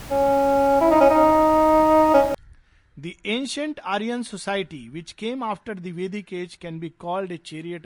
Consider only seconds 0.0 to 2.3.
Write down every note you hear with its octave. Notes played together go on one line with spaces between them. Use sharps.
C#4
E4
D#4
C#4
D#4
C#4